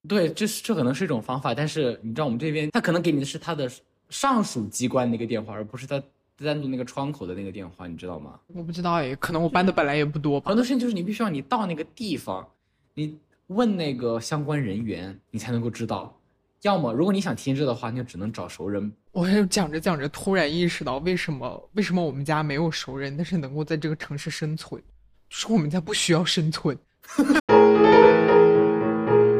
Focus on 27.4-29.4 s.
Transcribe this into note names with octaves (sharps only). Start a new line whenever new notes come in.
A2 G#4 A#4
E3 G#4
A4
A#4
E3 A4 B4
E3 G#4 A#4
A2
A2
A#2 G#4 A#4